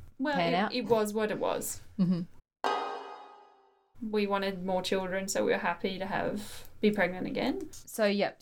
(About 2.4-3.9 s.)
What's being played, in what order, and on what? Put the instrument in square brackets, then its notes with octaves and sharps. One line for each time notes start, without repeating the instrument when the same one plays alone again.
[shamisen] G4 G#4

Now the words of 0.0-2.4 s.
Well, Pan it, out. it was what it was. Mhm.